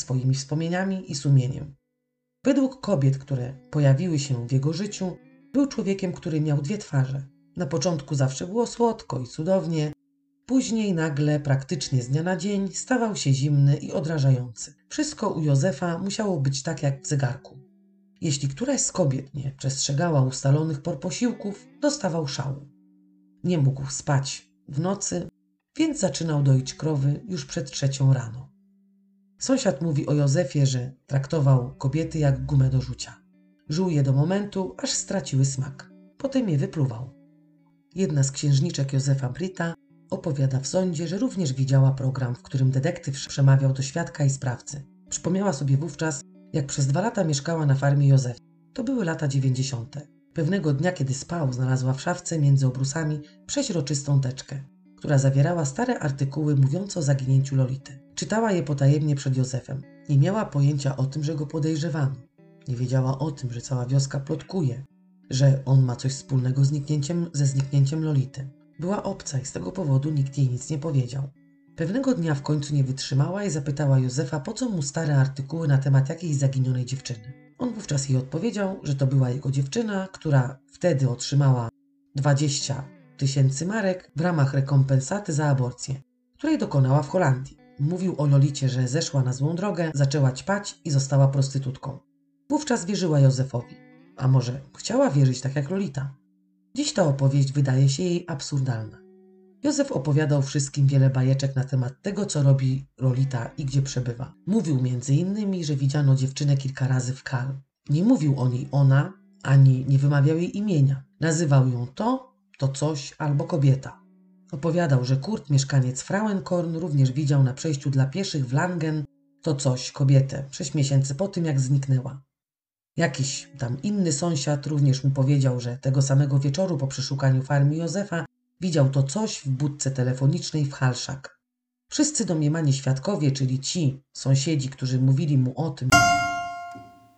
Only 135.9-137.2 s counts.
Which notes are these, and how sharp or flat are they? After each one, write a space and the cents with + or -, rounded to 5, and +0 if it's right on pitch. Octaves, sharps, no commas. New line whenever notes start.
F5 +0 C6 +35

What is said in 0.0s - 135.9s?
swoimi wspomnieniami i sumieniem. Według kobiet, które pojawiły się w jego życiu, był człowiekiem, który miał dwie twarze. Na początku zawsze było słodko i cudownie, później nagle, praktycznie z dnia na dzień, stawał się zimny i odrażający. Wszystko u Józefa musiało być tak jak w zegarku. Jeśli któraś z kobiet nie przestrzegała ustalonych por posiłków, dostawał szału. Nie mógł spać w nocy, więc zaczynał doić krowy już przed trzecią rano. Sąsiad mówi o Józefie, że traktował kobiety jak gumę do rzucia. Żył je do momentu, aż straciły smak. Potem je wypluwał. Jedna z księżniczek Józefa Brita opowiada w sądzie, że również widziała program, w którym detektyw przemawiał do świadka i sprawcy. Przypomniała sobie wówczas, jak przez dwa lata mieszkała na farmie Józefa. To były lata dziewięćdziesiąte. Pewnego dnia, kiedy spał, znalazła w szafce między obrusami przeźroczystą teczkę, która zawierała stare artykuły mówiące o zaginięciu Lolity. Czytała je potajemnie przed Józefem. Nie miała pojęcia o tym, że go podejrzewano. Nie wiedziała o tym, że cała wioska plotkuje, że on ma coś wspólnego z zniknięciem, ze zniknięciem Lolity. Była obca i z tego powodu nikt jej nic nie powiedział. Pewnego dnia w końcu nie wytrzymała i zapytała Józefa, po co mu stare artykuły na temat jakiejś zaginionej dziewczyny. On wówczas jej odpowiedział, że to była jego dziewczyna, która wtedy otrzymała 20 tysięcy marek w ramach rekompensaty za aborcję, której dokonała w Holandii. Mówił o Lolicie, że zeszła na złą drogę, zaczęła ćpać i została prostytutką. Wówczas wierzyła Józefowi. A może chciała wierzyć tak jak Lolita? Dziś ta opowieść wydaje się jej absurdalna. Józef opowiadał wszystkim wiele bajeczek na temat tego, co robi Lolita i gdzie przebywa. Mówił między innymi, że widziano dziewczynę kilka razy w Kal. Nie mówił o niej ona, ani nie wymawiał jej imienia. Nazywał ją to, to coś albo kobieta. Opowiadał, że Kurt, mieszkaniec Frauenkorn, również widział na przejściu dla pieszych w Langen to coś, kobietę, sześć miesięcy po tym, jak zniknęła. Jakiś tam inny sąsiad również mu powiedział, że tego samego wieczoru po przeszukaniu farmy Józefa widział to coś w budce telefonicznej w Halszak. Wszyscy domniemani świadkowie, czyli ci sąsiedzi, którzy mówili mu o tym,